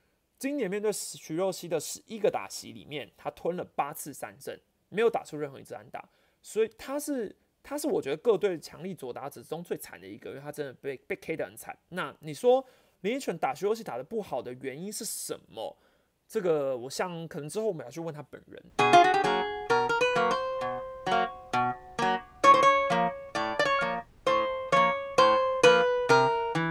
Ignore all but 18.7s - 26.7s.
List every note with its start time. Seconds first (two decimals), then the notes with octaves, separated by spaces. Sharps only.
18.79 B2 G#4
18.93 F4
19.04 F#4
19.14 G4
19.24 F#3 A#3 G#4
19.70 B2 A#4
19.89 A#4
20.01 B4
20.15 F#3 A#3
20.31 C5
20.61 B2
21.07 F#3 A#3
21.53 B2
21.99 F#3 A#3
22.44 A2 C#5
22.54 C5
22.63 C#5
22.90 F3 A#3
23.35 A2 D5
23.59 D5
23.65 C#5
23.81 F3 A#3
24.27 A2 C5
24.72 F3 A#3 C#5
25.18 A2 C5
25.63 F3 A#3 B4
26.09 C3 A#4
26.55 E3